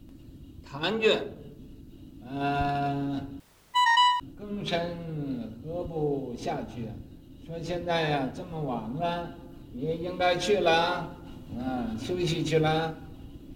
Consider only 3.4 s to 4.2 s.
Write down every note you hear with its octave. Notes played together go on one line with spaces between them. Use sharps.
B5
A#5
B5